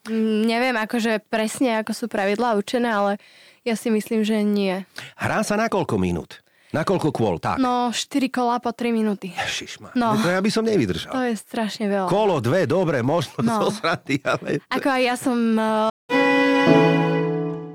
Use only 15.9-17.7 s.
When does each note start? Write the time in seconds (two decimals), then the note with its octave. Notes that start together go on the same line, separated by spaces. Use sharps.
16.10 C#4 B4
16.67 D3 E3